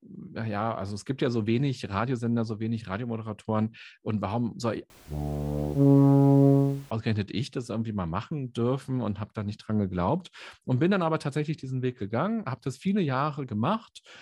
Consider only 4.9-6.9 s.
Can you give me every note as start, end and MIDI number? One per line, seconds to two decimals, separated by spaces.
5.09 5.70 38
5.76 6.79 49